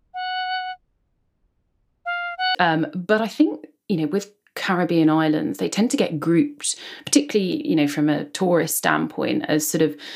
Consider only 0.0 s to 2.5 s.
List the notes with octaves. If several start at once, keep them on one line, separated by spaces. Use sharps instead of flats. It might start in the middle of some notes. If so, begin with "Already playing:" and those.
F#5
F5
F#5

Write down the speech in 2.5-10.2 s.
Um, but I think you know with Caribbean islands, they tend to get grouped, particularly, you know, from a tourist standpoint, as sort of,